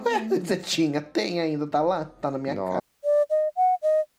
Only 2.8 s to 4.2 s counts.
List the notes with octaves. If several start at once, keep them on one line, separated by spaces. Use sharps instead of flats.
D5
D#5
F#5
D#5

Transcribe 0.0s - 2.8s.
Ué, você tinha? Tem ainda, tá lá? Tá na minha casa.